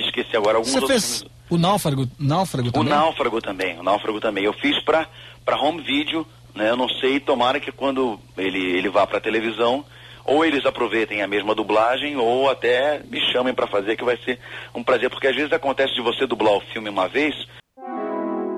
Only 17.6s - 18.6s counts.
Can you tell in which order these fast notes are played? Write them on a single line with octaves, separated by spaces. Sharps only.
C4 F#4 B3 E4 G#3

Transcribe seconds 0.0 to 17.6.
esqueci agora. Alguns Você outros fez filmes o Náufrago, Náufrago o também? Náufrago também, o Náufrago também. Eu fiz pra home video, né? Eu não sei, tomara que quando ele, ele vá pra televisão, ou eles aproveitem a mesma dublagem, ou até me chamem pra fazer, que vai ser um prazer, porque às vezes acontece de você dublar o filme uma vez